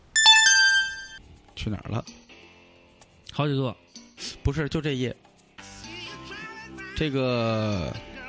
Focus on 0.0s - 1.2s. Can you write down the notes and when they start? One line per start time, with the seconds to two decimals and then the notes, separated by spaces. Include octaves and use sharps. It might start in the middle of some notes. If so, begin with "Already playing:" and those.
0.16 A6
0.26 A5
0.36 A6
0.46 G6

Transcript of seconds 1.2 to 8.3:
去哪儿了？好几座，不是，就这页。这个